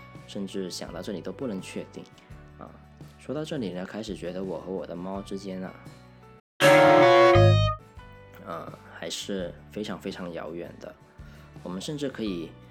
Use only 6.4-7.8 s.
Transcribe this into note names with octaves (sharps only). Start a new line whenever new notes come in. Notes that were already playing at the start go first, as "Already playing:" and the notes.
D3 D#3 F4 C#5
F#4 B4
G#1 D#5